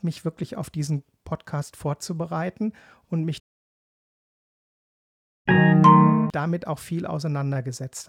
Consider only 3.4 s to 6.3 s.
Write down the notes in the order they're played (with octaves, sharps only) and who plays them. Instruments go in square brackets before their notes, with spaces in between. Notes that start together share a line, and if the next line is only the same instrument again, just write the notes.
[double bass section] D#3 [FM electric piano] F#3 [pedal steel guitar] G#5 A#5
[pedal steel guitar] A3 [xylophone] A#5 C6